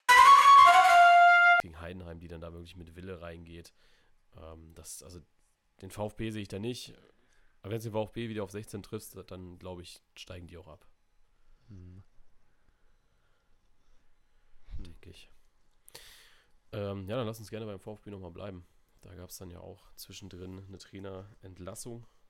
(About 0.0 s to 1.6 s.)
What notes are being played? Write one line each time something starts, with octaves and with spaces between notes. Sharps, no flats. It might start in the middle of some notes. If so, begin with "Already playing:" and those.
B5
C6
C#6
D6
C#6
C6
F5
F#5
F#5
F5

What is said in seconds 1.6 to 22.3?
gegen Heidenheim, die dann da wirklich mit Wille reingeht. Ähm, das, also den VfB sehe ich da nicht. Aber wenn es den VfB wieder auf 16 triffst, dann glaube ich, steigen die auch ab. Hm. Denke ich. Ähm, ja, dann lass uns gerne beim VfB nochmal bleiben. Da gab es dann ja auch zwischendrin eine Trainerentlassung